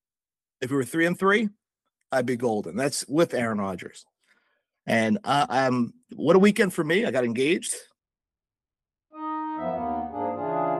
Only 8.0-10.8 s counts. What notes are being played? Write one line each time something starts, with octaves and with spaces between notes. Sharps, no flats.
D#4 D#5
F#2 F3 B3 E5
D#2 A#3 B3
G#2 A#3 D4 G#4
C#3 E3 D4 F4 G#4